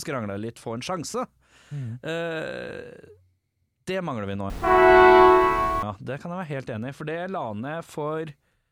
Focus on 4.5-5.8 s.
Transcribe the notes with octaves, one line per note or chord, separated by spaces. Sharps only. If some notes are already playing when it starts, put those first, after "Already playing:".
A3 E4 F#4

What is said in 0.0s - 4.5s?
skrangla litt få en sjanse. Eh, det mangler vi nå,